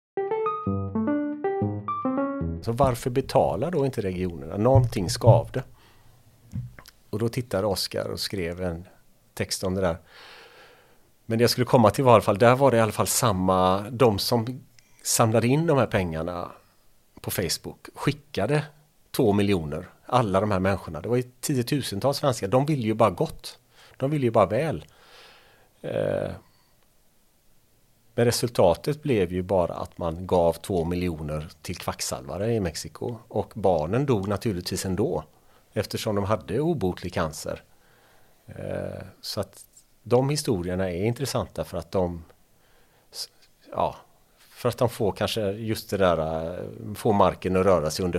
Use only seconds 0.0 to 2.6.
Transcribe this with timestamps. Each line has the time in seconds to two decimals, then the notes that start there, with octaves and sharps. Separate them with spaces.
0.17 G4
0.31 A4
0.46 D#6
0.67 G2
0.95 A3
1.07 D4
1.44 G4
1.62 G#2
1.88 D6
2.05 C4
2.18 C#4
2.41 E2